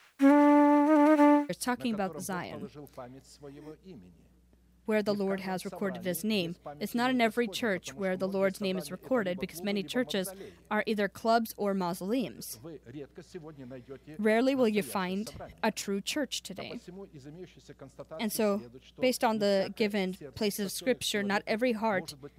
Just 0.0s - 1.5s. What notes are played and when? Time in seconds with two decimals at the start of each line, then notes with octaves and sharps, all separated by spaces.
0.20 C#4
0.30 D4
0.87 D#4
0.96 D4
1.07 D#4
1.17 D4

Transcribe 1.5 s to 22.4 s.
It's talking about Zion where the Lord has recorded his name. It's not in every church where the Lord's name is recorded because many churches are either clubs or mausoleums. Rarely will you find a true church today. And so, based on the given places of Scripture, not every heart